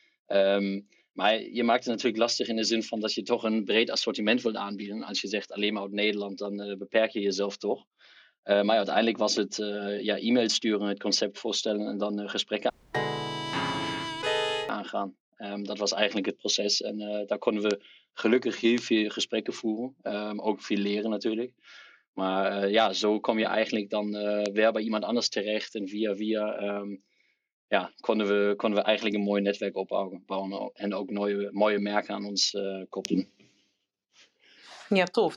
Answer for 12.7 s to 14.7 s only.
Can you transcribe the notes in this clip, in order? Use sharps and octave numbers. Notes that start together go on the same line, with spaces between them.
B2 D3 G#3 E4 A#6
F2 A2 C#3
G#4 A4 B4 D#5